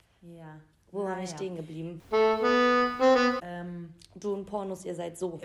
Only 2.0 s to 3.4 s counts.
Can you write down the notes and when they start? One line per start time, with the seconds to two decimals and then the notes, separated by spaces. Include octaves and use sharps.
2.13 A3
2.42 B3
3.01 C4
3.15 B3